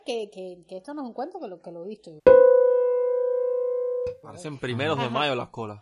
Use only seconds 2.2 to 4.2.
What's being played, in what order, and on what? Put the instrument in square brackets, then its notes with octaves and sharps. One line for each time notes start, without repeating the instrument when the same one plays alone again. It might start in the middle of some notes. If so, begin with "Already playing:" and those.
[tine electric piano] B4 [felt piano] C5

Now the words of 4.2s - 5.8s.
Parecen primeros de mayo las colas.